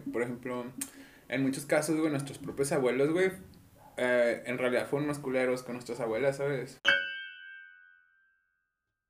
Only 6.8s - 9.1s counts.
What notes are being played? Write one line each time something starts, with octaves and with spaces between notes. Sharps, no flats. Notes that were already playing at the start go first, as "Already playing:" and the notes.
F#6 G6 C#7 E7 F#7 G7